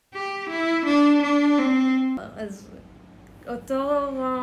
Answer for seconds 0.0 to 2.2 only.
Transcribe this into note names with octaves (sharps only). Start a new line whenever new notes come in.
G4
E4
D4
D4
C4